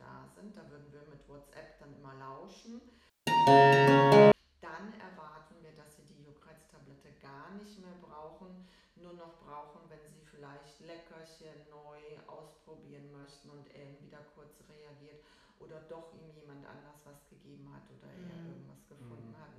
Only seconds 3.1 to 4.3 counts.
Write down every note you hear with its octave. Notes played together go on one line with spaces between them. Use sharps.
A#5
C#3
A#5
C#4
G#3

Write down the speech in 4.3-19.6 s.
dann erwarten wir, dass sie die Juckreiz-Tablette gar nicht mehr brauchen, nur noch brauchen, wenn sie vielleicht Leckerchen neu ausprobieren möchten und er wieder kurz reagiert oder doch ihm jemand anders was gegeben hat oder er mhm. irgendwas gefunden mhm. hat.